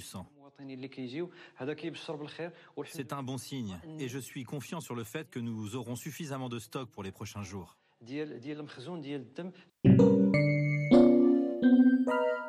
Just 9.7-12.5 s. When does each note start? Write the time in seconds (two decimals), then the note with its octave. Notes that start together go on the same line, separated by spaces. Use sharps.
9.85 A2 C3 F#3 G3
9.99 G3 C#4 A#4 B4
10.34 D3 D5 C7 C#7
10.91 B3 C#4 F4 D5
11.62 B3 C4 G6
12.07 B4 D#5 A#5 B5 F6